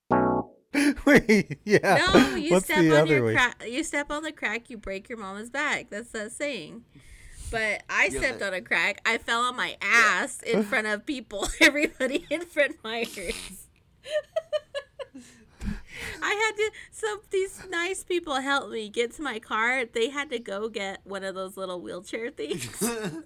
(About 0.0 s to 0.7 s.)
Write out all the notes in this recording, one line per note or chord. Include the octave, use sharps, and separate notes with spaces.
B1 B2 A3 C#4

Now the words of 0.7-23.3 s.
Wait, yeah. no, you What's step the on other your crack. You step on the crack, you break your mama's back. That's that saying. But I Yeah, stepped on a crack. I fell on my ass in front of people. Everybody in Fred Meyer's. I had to. Some these nice people helped me get to my car. They had to go get one of those little wheelchair things,